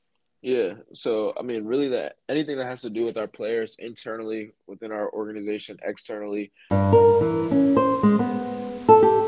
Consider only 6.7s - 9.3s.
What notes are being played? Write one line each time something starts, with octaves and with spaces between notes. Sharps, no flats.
G2
A#4
E3
C#4
C5
G#3
B3
A4
G4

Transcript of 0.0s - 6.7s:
Yeah. So, I mean, really, that anything that has to do with our players internally within our organization, externally,